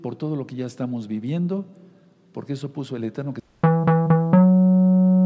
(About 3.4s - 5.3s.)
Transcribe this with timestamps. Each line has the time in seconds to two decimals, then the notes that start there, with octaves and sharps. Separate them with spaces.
3.63 E3
3.87 E3
4.10 E3
4.33 F#3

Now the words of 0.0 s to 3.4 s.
por todo lo que ya estamos viviendo, porque eso puso el Eterno que